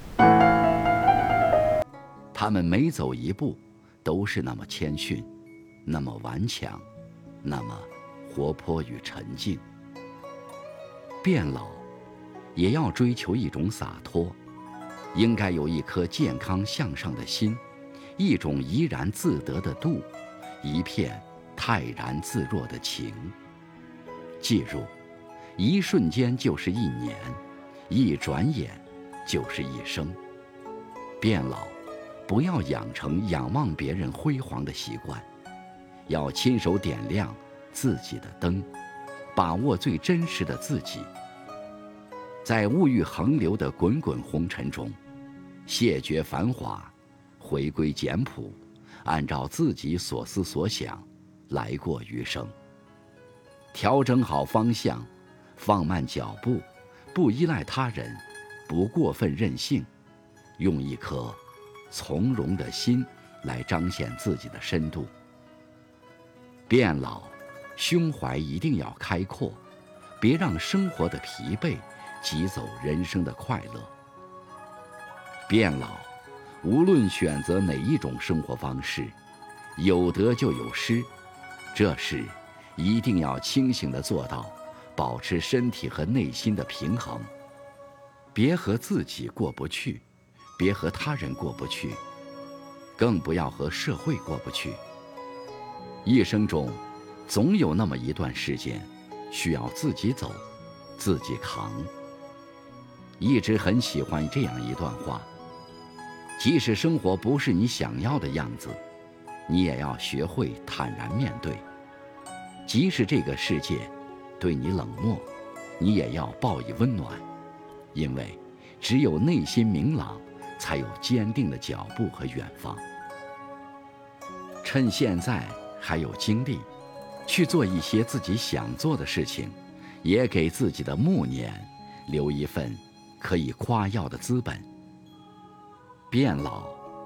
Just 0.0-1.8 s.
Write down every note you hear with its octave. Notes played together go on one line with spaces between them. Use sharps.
A2 E3 F#5
F5
E5
F5
F#5
G5
F#5
F5
E5
D#5